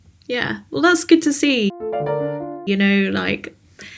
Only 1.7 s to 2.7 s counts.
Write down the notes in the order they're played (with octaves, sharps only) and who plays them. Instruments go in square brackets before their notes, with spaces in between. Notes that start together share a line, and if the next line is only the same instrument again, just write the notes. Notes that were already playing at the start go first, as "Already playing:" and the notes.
Already playing: [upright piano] F4
A3 A4
D5 F5
D3
A#4 D5
D4
F4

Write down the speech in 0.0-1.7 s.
yeah. Well, that's good to see.